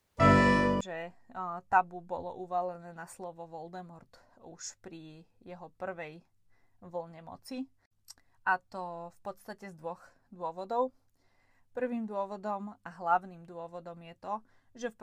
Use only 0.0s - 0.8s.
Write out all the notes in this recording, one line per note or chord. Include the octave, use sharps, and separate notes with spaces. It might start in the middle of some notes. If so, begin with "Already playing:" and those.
G1 B4 D5 E5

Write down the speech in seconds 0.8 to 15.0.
že tabu bolo uvalené na slovo Voldemort už pri jeho prvej vlne moci. A to v podstate z dvoch dôvodov. Prvým dôvodom a hlavným dôvodom je to, že v